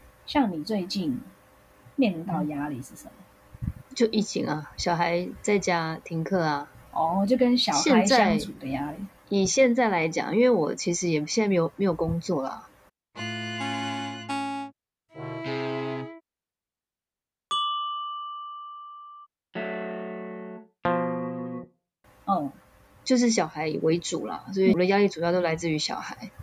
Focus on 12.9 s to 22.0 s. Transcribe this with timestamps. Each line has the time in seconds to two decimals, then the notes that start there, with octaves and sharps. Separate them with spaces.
13.14 A2 F4 F#6
13.60 C#4
14.29 C#4
15.14 D#2 B2 D3 E4
15.46 C3 G#4
17.51 D6 F#7
19.55 F#3 A3
20.85 B2 F3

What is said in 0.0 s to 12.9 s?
像你最近面临到压力是什么？就疫情啊，小孩在家停课啊。哦，就跟小孩相处的压力。以现在来讲，因为我其实也现在没有没有工作啦，